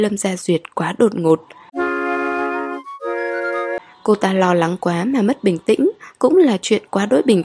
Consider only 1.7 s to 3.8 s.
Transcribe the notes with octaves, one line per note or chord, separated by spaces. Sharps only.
C#4 F4 G#4 F5
G#5
A#5
C6
C#6
F4 A#4 C#5 D#6
G#6
F#6
F6
D#6